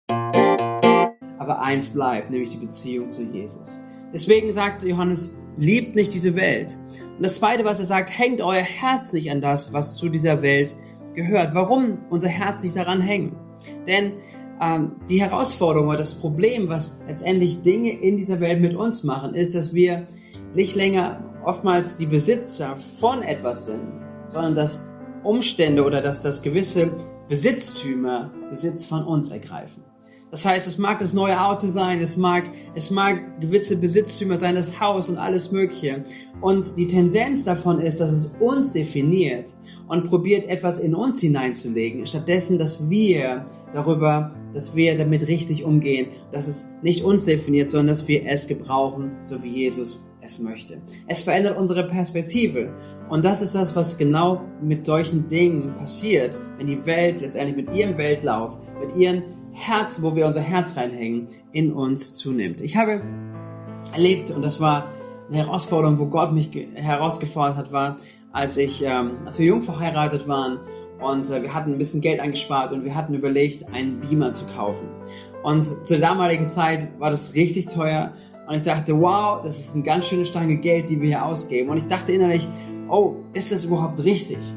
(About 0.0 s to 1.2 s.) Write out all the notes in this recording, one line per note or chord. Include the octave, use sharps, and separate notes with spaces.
A#2
F3 A#3 D4 G4
A#2
F3 A#3 D4 G4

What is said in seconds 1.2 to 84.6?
aber eins bleibt, nämlich die Beziehung zu Jesus. Deswegen sagt Johannes, liebt nicht diese Welt. Und das Zweite, was er sagt, hängt euer Herz nicht an das, was zu dieser Welt gehört. Warum unser Herz nicht daran hängt? Denn ähm, die Herausforderung oder das Problem, was letztendlich Dinge in dieser Welt mit uns machen, ist, dass wir nicht länger oftmals die Besitzer von etwas sind, sondern dass Umstände oder dass das gewisse Besitztümer Besitz von uns ergreifen. Das heißt, es mag das neue Auto sein, es mag, es mag gewisse Besitztümer sein, das Haus und alles Mögliche. Und die Tendenz davon ist, dass es uns definiert und probiert etwas in uns hineinzulegen, stattdessen, dass wir darüber dass wir damit richtig umgehen, dass es nicht uns definiert, sondern dass wir es gebrauchen, so wie Jesus es möchte. Es verändert unsere Perspektive. Und das ist das, was genau mit solchen Dingen passiert, wenn die Welt letztendlich mit ihrem Weltlauf, mit ihrem Herz, wo wir unser Herz reinhängen, in uns zunimmt. Ich habe erlebt, und das war eine Herausforderung, wo Gott mich herausgefordert hat, war, als ich, ähm, als wir jung verheiratet waren und äh, wir hatten ein bisschen Geld eingespart und wir hatten überlegt, einen Beamer zu kaufen. Und zur damaligen Zeit war das richtig teuer und ich dachte, wow, das ist eine ganz schöne Stange Geld, die wir hier ausgeben. Und ich dachte innerlich, oh, ist das überhaupt richtig?